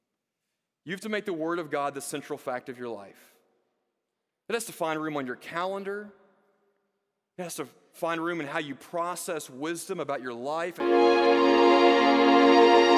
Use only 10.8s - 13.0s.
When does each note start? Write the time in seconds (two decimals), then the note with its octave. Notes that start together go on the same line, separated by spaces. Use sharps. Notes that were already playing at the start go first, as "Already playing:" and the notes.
Already playing: A#3 C#4 F4 G#4
10.94 G#5
11.36 A#5
12.18 A#5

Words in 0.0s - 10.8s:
You have to make the Word of God the central fact of your life. It has to find room on your calendar. It has to find room in how you process wisdom about your life.